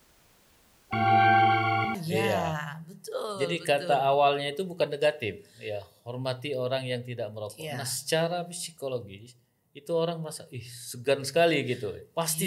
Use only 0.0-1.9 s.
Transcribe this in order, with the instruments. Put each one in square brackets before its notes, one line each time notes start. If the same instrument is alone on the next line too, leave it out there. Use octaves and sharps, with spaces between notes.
[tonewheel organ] A2 F5 C#6 [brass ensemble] F4 G4 G5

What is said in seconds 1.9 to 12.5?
ya, Iya. betul. Jadi betul. kata awalnya itu bukan negatif, ya hormati orang yang tidak merokok. Iya. Nah secara psikologis itu orang merasa ih segan sekali gitu, pasti